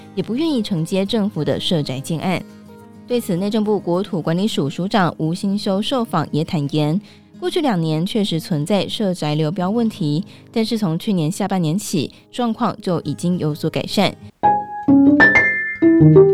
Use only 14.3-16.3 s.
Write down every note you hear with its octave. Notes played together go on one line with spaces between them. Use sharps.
G#5
C#4
D4
A6
C7
E4
D#3
G4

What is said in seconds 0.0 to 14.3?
也不愿意承接政府的社宅建案。对此，内政部国土管理署署长吴新修受访也坦言，过去两年确实存在社宅流标问题，但是从去年下半年起，状况就已经有所改善。